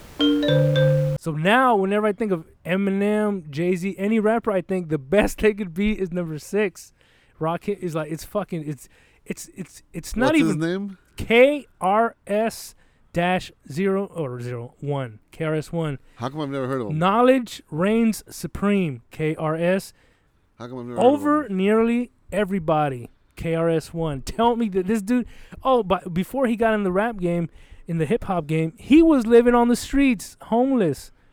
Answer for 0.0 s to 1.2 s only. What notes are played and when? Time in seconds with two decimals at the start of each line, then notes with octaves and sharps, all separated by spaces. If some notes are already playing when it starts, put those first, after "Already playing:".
0.20 D4 A#4
0.43 D5
0.48 D3 C5
0.76 D3 C5